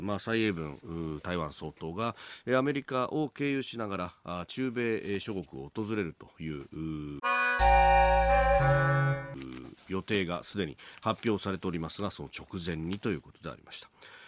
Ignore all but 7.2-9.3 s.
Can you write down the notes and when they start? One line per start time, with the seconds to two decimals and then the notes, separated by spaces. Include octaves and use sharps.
7.24 B3 B4 C#5
7.59 A1 F#4 C#5 G5 A#5
8.29 C4
8.59 C#3 E3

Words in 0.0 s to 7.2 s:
まあ、蔡英文、台湾総統が、アメリカを経由しながら、中米諸国を訪れるという